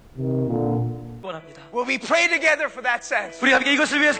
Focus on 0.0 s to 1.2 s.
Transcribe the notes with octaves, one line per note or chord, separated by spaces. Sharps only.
C3 D#3
A#2 D3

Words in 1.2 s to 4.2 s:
원합니다. Will we pray together for that sense? 우리 함께 이것을 위해서